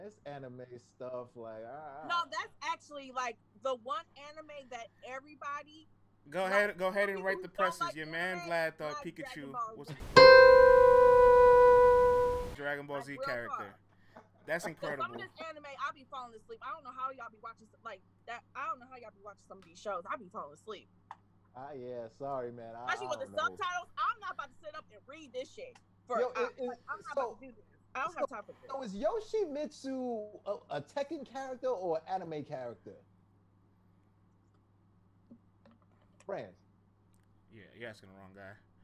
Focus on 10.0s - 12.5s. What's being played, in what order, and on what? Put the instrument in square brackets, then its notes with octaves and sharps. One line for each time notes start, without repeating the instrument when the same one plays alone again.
[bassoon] B4 [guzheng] C5